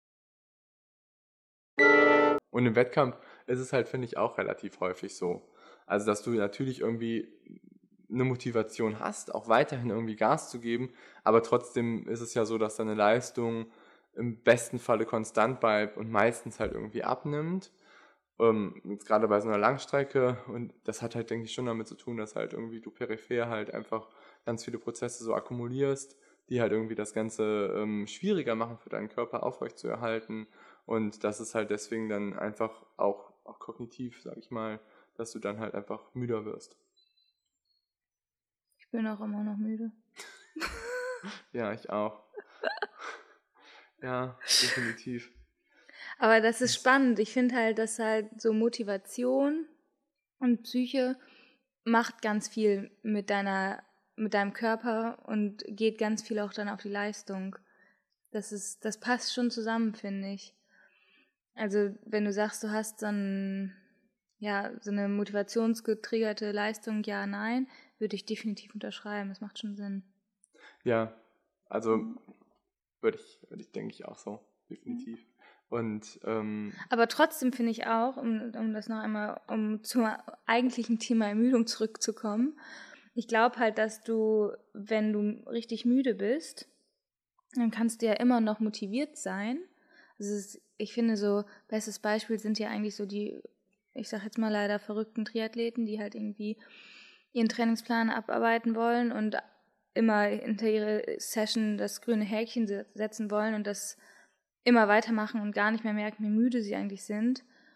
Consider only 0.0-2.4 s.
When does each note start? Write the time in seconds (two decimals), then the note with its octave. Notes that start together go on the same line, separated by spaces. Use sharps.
1.79 B2 D#3 D4 G#4 A4 F6 B6